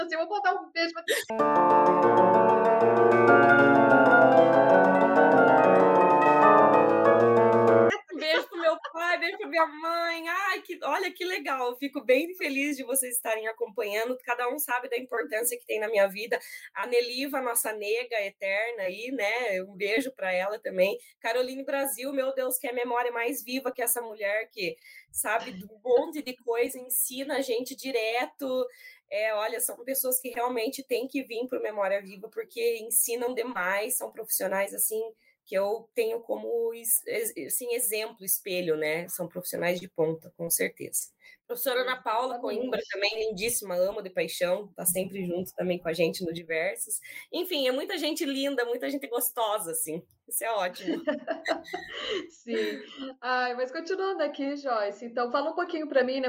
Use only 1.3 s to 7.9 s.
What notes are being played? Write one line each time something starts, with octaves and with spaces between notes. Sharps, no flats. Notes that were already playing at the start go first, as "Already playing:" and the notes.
Already playing: A3
D3 D5
F3
D3
F3
A#2
F#3
A3
F#3
A3
A#2
A#2
A#2
C#3 F5
C#3
F5
C#3
A3
C3 F5
E3
F5
C3
G5
E3
C#3 G5
F#3 F#5
F#3
E5
A3
D#3 F#5
C3
F5
D#3
D#5
F#3
D3 D#5 E5
F3
D#5
D3
D3 D#5
G#3 D5
A2
E3 D#5
A2
A#2 C#5
A#2
A3
A#2
A2